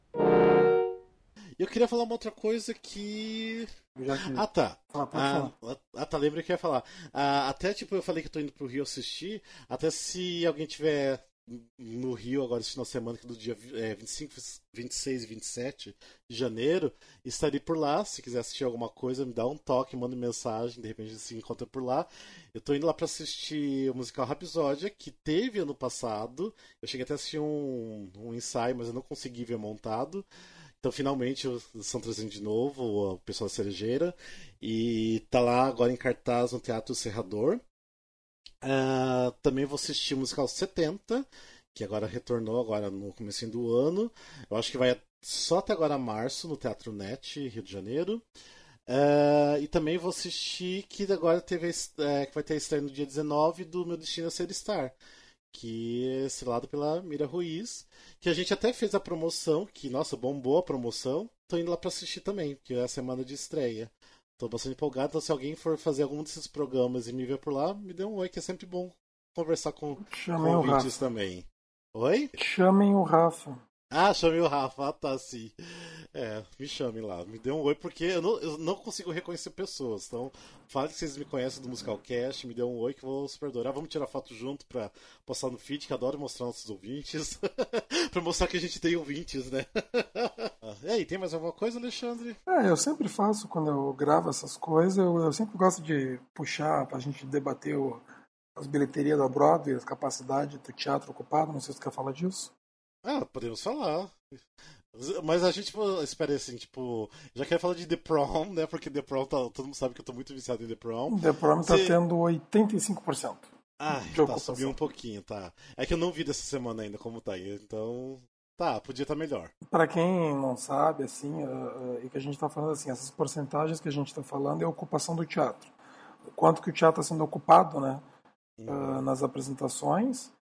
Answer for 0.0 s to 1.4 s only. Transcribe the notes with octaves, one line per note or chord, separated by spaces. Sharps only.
F2 D3 F3 G#3 F#4 A#4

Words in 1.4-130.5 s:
Eu queria falar uma outra coisa que. Ah, tá. Ah, ah, tá. Lembra que eu ia falar. Ah, até, tipo, eu falei que eu tô indo pro Rio assistir. Até se alguém tiver no Rio agora esse final de semana, que é do dia é, 25, 26 e 27 de janeiro, estarei por lá. Se quiser assistir alguma coisa, me dá um toque, manda mensagem, de repente se encontra por lá. Eu tô indo lá para assistir o musical Rapsódia, que teve ano passado. Eu cheguei até a assistir um, um ensaio, mas eu não consegui ver montado. Então, finalmente, estão trazendo de novo o pessoal da Cerejeira. E tá lá agora em cartaz no Teatro Serrador. Uh, também vou assistir o musical 70, que agora retornou agora no começo do ano. Eu acho que vai só até agora março no Teatro Net, Rio de Janeiro. Uh, e também vou assistir que agora teve uh, que vai ter estreia no dia 19 do Meu Destino a Ser Star, que é estrelado pela Mira Ruiz, que a gente até fez a promoção, que nossa, bombou a promoção. Tô indo lá para assistir também, que é a semana de estreia. Tô bastante empolgado, então se alguém for fazer algum desses programas e me ver por lá, me dê um oi, que é sempre bom conversar com Chamem convites também. Oi? Chamem o Rafa. Ah, chame o Rafa, ah, tá, sim. É, me chame lá, me dê um oi, porque eu não, eu não consigo reconhecer pessoas. Então, fale que vocês me conhecem do Musical Cast, me dê um oi que eu vou super adorar. Vamos tirar foto junto pra postar no feed, que adoro mostrar nossos ouvintes. pra mostrar que a gente tem ouvintes, né? e aí, tem mais alguma coisa, Alexandre? É, eu sempre faço, quando eu gravo essas coisas, eu, eu sempre gosto de puxar pra gente debater o, as bilheterias da Broadway, as capacidades do teatro ocupado. Não sei se você quer falar disso. Ah, podemos falar. Mas a gente, tipo, espera assim, tipo, já quero falar de The Prom, né? Porque The Prom, tá, todo mundo sabe que eu tô muito viciado em The Prom. The Prom tá tendo 85%. Ah, tá, subiu um pouquinho, tá. É que eu não vi dessa semana ainda como tá aí, então. Tá, podia estar tá melhor. Para quem não sabe, assim, uh, uh, e que a gente tá falando assim, essas porcentagens que a gente tá falando é a ocupação do teatro. O quanto que o teatro está sendo ocupado, né? Uh, nas apresentações